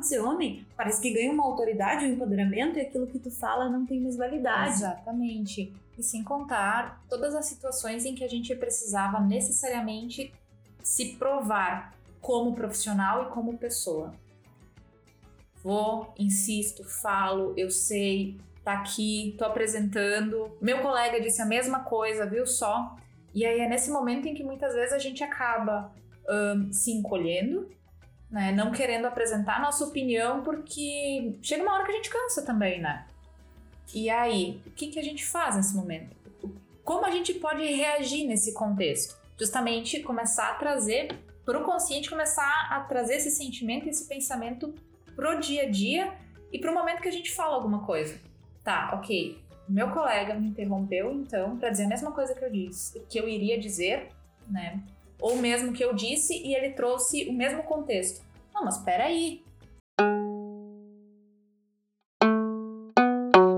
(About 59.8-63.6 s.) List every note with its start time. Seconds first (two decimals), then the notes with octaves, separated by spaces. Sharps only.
59.99 G#3
62.21 A3
62.97 B3
63.34 F#3